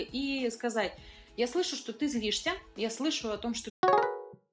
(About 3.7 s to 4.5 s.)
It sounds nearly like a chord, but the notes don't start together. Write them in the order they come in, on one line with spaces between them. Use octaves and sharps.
F#4 C#5 G#4 A#4 B4